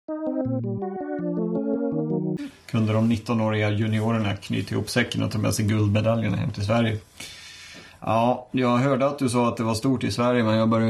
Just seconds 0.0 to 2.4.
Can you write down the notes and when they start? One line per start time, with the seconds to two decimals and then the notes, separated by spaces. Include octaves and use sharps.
0.08 D#4
0.27 C4
0.45 A#2
0.64 G3
0.82 F#4
1.00 D4
1.19 F3
1.37 A3
1.55 C#4
1.74 A#3
1.92 D#3
2.10 F#3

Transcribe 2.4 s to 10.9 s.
kunde de 19-åriga juniorerna knyta ihop säcken och ta med sig guldmedaljerna hem till Sverige. Ja, jag hörde att du sa att det var stort i Sverige men jag börjar